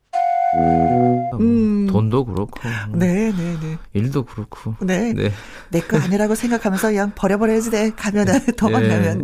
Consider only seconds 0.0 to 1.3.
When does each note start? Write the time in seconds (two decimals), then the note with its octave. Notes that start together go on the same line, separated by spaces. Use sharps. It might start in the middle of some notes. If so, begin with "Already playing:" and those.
0.13 F5 F#5
0.54 E2
0.89 B2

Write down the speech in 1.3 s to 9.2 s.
뭐. 음. 돈도 그렇고 뭐 네, 네, 네. 일도 그렇고. 네. 네. 내 거 아니라고 생각하면서 그냥 버려버려야지 돼. 가면은 도망가면.